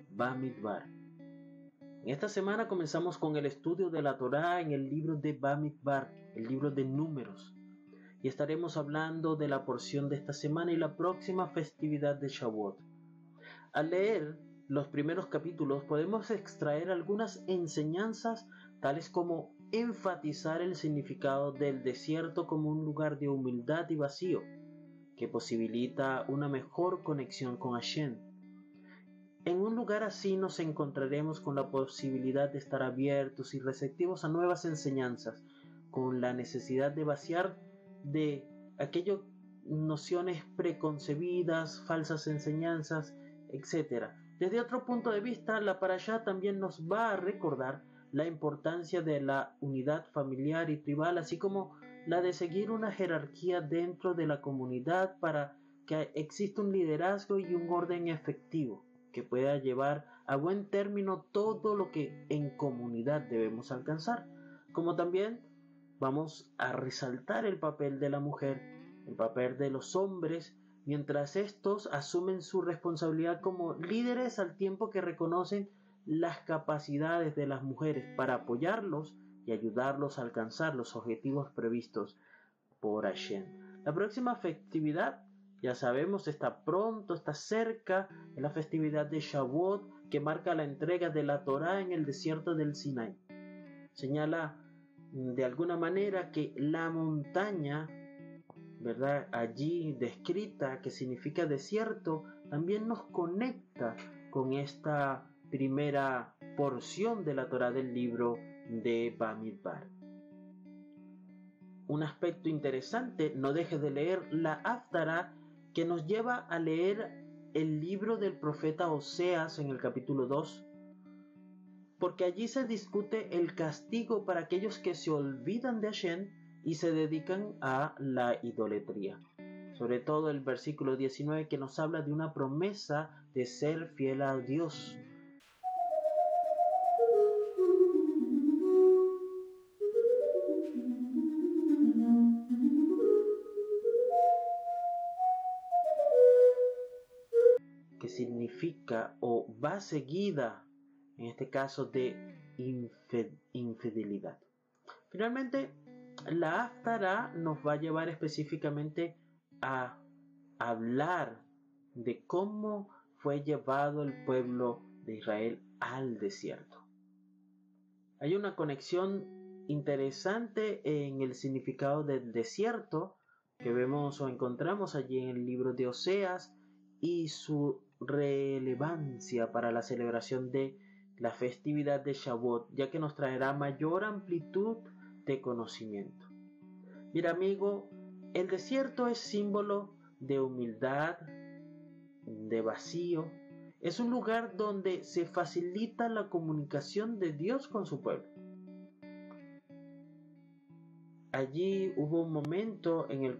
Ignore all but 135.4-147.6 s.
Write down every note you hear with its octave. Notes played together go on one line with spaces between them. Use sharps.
F#5
F5
D#5
D#5
F5
F5
D#5
F5
F#5
F5
A#4
G#4
F#4
F4
F#4
D#4
D#4
B3
D4
D#4
F#4
G#4
A#4
B4
D5
F#4
D#4
B3
B3
B3
D#4
D#4
F4
D#4
D4
A#3
A#3
B3
D4
D#4
F#4
A#4
G#4
G#4
G#4
A#4
B4
F5
F5
F#5
F5
D#5
D5
B4
A#4
B4